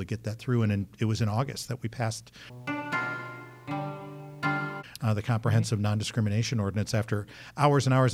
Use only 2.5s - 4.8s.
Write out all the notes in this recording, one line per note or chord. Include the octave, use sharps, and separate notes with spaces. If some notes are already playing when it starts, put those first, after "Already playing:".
Already playing: B2
D4
B2 G#3 F4
D3 G3
D3 G3 F4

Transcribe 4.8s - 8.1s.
uh, the comprehensive non-discrimination ordinance after hours and hours.